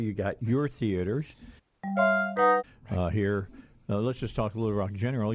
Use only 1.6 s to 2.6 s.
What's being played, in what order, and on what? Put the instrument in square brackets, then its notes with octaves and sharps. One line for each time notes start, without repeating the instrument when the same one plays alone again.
[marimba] G3
[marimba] C#5 E5 C6 [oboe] F5
[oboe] D#4 [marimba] B4 F#5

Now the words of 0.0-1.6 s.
You got your theaters